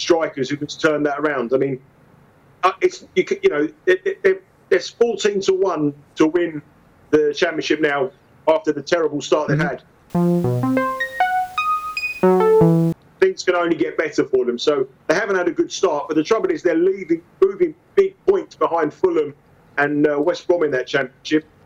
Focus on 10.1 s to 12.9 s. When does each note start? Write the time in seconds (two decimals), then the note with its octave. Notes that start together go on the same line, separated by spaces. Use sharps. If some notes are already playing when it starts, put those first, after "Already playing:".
10.15 F3
10.44 B2
10.63 C4
10.77 C5
11.00 A#6
11.20 F#5
11.58 D#6
11.97 D#7
12.23 F#3
12.40 A4
12.61 E3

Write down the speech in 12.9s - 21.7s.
Things can only get better for them. So they haven't had a good start, but the trouble is they're leaving, moving big points behind Fulham and uh, West Brom in that championship,